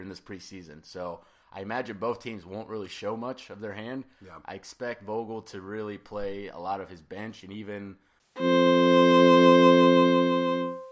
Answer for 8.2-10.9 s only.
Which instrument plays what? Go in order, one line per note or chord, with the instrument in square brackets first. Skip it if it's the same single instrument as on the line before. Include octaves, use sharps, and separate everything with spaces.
[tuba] F2 [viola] C5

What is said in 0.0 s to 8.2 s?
in this preseason. So I imagine both teams won't really show much of their hand. Yeah. I expect Vogel to really play a lot of his bench and even